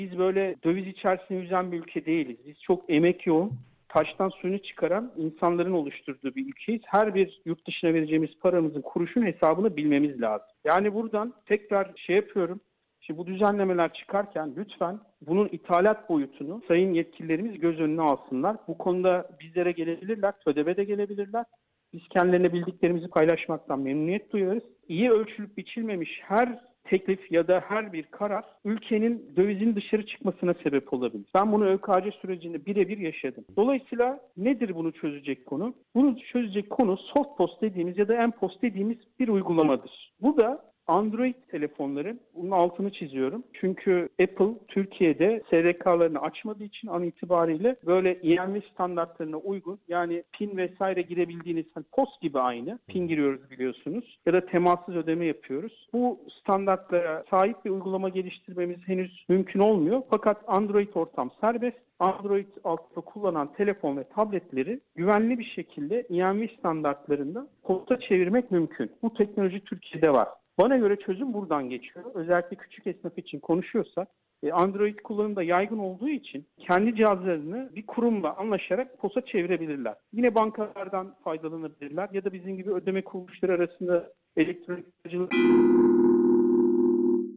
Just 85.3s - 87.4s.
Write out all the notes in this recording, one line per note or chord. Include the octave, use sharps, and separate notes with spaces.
G#3 B3 C4 D#4 F4 F#4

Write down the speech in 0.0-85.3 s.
biz böyle döviz içerisinde yüzen bir ülke değiliz. Biz çok emek yoğun, taştan suyunu çıkaran insanların oluşturduğu bir ülkeyiz. Her bir yurt dışına vereceğimiz paramızın kuruşun hesabını bilmemiz lazım. Yani buradan tekrar şey yapıyorum. Şimdi bu düzenlemeler çıkarken lütfen bunun ithalat boyutunu sayın yetkililerimiz göz önüne alsınlar. Bu konuda bizlere gelebilirler, TÖDEB'e de gelebilirler. Biz kendilerine bildiklerimizi paylaşmaktan memnuniyet duyarız. İyi ölçülüp biçilmemiş her teklif ya da her bir karar ülkenin dövizin dışarı çıkmasına sebep olabilir. Ben bunu ÖKC sürecinde birebir yaşadım. Dolayısıyla nedir bunu çözecek konu? Bunu çözecek konu soft post dediğimiz ya da M-Post dediğimiz bir uygulamadır. Bu da Android telefonların bunun altını çiziyorum. Çünkü Apple Türkiye'de SDK'larını açmadığı için an itibariyle böyle EMV standartlarına uygun yani pin vesaire girebildiğiniz hani post gibi aynı. Pin giriyoruz biliyorsunuz ya da temassız ödeme yapıyoruz. Bu standartlara sahip bir uygulama geliştirmemiz henüz mümkün olmuyor. Fakat Android ortam serbest. Android altyapı kullanan telefon ve tabletleri güvenli bir şekilde EMV standartlarında posta çevirmek mümkün. Bu teknoloji Türkiye'de var. Bana göre çözüm buradan geçiyor. Özellikle küçük esnaf için konuşuyorsak e, Android kullanımda yaygın olduğu için kendi cihazlarını bir kurumla anlaşarak posa çevirebilirler. Yine bankalardan faydalanabilirler ya da bizim gibi ödeme kuruluşları arasında elektronik aracılar